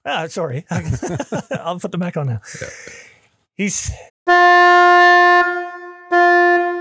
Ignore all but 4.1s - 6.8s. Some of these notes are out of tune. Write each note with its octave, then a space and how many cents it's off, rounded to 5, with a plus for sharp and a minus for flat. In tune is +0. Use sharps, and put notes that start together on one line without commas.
F4 +25
F4 +10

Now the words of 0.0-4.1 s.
Ah, sorry, I'll put them back on now. He's